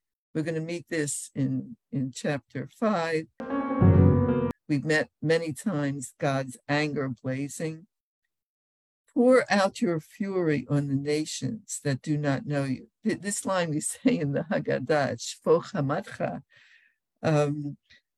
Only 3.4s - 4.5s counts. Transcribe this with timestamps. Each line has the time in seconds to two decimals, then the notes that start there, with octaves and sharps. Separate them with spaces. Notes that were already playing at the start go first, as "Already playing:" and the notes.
Already playing: A#3 C4
3.50 C#4
3.61 C#4
3.70 C4
3.81 G#1 F#2 C#3 F#3 A#3
3.97 B3
4.13 B3
4.28 A#3